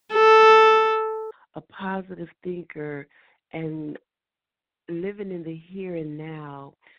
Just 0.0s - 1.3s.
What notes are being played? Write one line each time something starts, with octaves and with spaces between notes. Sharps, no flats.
A4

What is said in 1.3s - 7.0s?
a positive thinker and living in the here and now